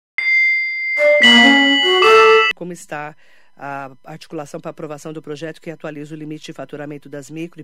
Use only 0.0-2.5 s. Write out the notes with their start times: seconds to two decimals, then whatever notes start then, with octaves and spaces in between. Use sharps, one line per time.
0.18 C7
0.98 D5
1.22 A#3 B6 F#7
1.43 C#4
1.83 F#4
2.02 A4 D6 E7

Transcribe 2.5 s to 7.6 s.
Como está a articulação para aprovação do projeto que atualiza o limite de faturamento das micro e